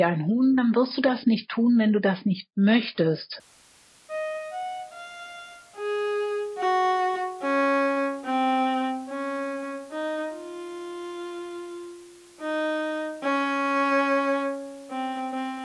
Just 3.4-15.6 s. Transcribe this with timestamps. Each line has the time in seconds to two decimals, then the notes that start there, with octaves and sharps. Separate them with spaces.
4.10 D#5
4.51 F#5
4.92 F5
5.76 G#4
6.59 F#4
7.42 C#4
8.25 C4
9.09 C#4
9.92 D#4
10.33 F4
12.41 D#4
13.24 C#4
14.90 C4
15.32 C4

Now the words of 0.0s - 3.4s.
ein Huhn, dann wirst du das nicht tun, wenn du das nicht möchtest.